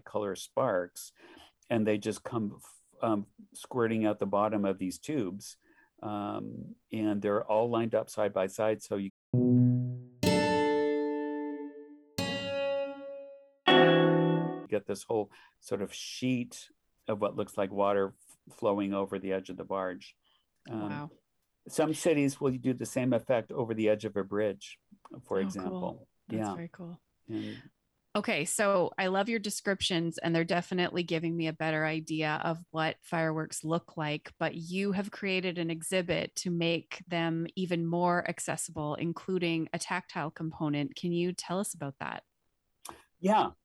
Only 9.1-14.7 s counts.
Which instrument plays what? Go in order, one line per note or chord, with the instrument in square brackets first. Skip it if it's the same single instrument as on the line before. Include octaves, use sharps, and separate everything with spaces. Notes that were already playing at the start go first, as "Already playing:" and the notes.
[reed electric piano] B2
[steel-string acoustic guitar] D4 A4
C#4
[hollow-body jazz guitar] E3 C4 D4 F#4